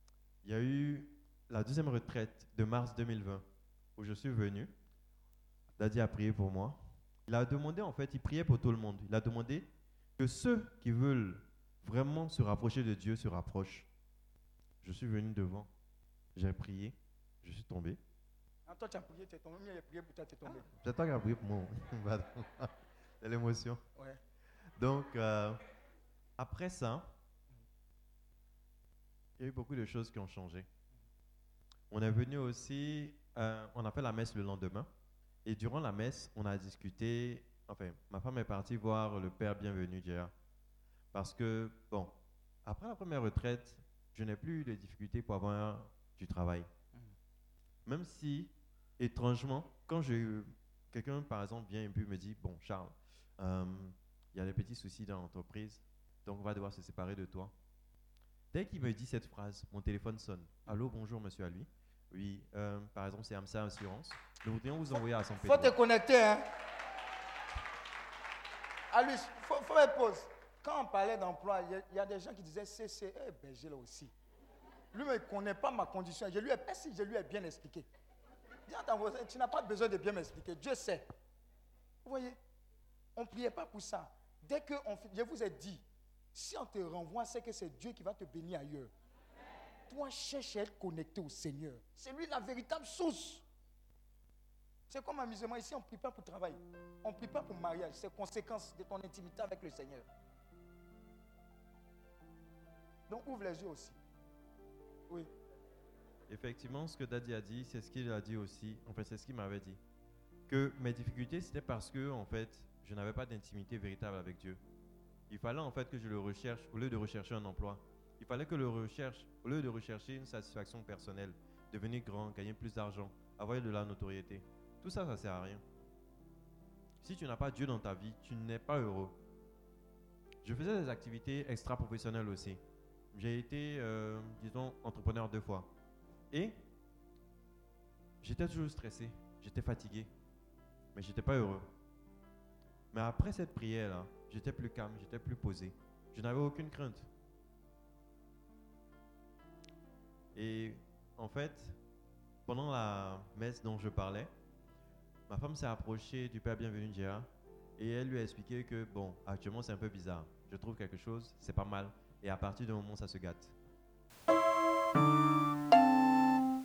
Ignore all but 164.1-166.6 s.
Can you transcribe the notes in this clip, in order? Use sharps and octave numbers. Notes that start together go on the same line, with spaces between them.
E4 C#5 C6
D3 D#4 D6
C4 F5 A5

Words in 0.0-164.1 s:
il y a eu la deuxième retraite de mars 2020 où je suis venu. Daddy a prié pour moi. Il a demandé, en fait, il priait pour tout le monde. Il a demandé que ceux qui veulent vraiment se rapprocher de Dieu se rapprochent. Je suis venu devant, j'ai prié, je suis tombé. Ah, toi, tu as prié, tu es tombé. Prié pour toi, tu es tombé. C'est toi qui as prié pour moi. C'est l'émotion. Ouais. Donc, euh, après ça, il y a eu beaucoup de choses qui ont changé. On est venu aussi, euh, on a fait la messe le lendemain. Et durant la messe, on a discuté. Enfin, ma femme est partie voir le père bienvenu Jéa. Parce que, bon, après la première retraite, je n'ai plus eu de difficultés pour avoir du travail. Même si, étrangement, quand j'ai quelqu'un, par exemple, vient et me dit Bon, Charles, euh, il y a des petits soucis dans l'entreprise, donc on va devoir se séparer de toi. Dès qu'il me dit cette phrase, mon téléphone sonne. Allô, bonjour, monsieur Alui. Oui, euh, par exemple, c'est AMSA Assurance. Nous voudrions vous envoyer à son faut te connecter. Hein. Il faut, faut pause. Quand on parlait d'emploi, il y a- des gens qui disaient CC, eh ben, j'ai là aussi. Lui, il ne connaît pas ma condition. Je je lui ai bien expliqué. Tu n'as pas besoin de bien m'expliquer. Dieu sait. Vous voyez On ne priait pas pour ça. Dès que on, je vous ai dit, si on te renvoie, c'est que c'est Dieu qui va te bénir ailleurs. Toi, cherche à être connecté au Seigneur. C'est lui la véritable source. C'est comme amusement. Ici, on ne prie pas pour travail. On ne prie pas pour mariage. C'est conséquence de ton intimité avec le Seigneur. Donc ouvre les yeux aussi. Oui. Effectivement, ce que Daddy a dit, c'est ce qu'il a dit aussi. En fait, c'est ce qu'il m'avait dit. Que mes difficultés, c'était parce que, en fait, je n'avais pas d'intimité véritable avec Dieu. Il fallait en fait que je le recherche au lieu de rechercher un emploi. Il fallait que le recherche, au lieu de rechercher une satisfaction personnelle, devenir grand, gagner plus d'argent, avoir de la notoriété. Tout ça, ça sert à rien. Si tu n'as pas Dieu dans ta vie, tu n'es pas heureux. Je faisais des activités extra-professionnelles aussi. J'ai été, euh, disons, entrepreneur deux fois. Et j'étais toujours stressé, j'étais fatigué, mais j'étais pas heureux. Mais après cette prière-là, j'étais plus calme, j'étais plus posé. Je n'avais aucune crainte. Et en fait, pendant la messe dont je parlais, ma femme s'est approchée du Père Bienvenu Gérard et elle lui a expliqué que, bon, actuellement c'est un peu bizarre. Je trouve quelque chose, c'est pas mal. Et à partir du moment, ça se gâte.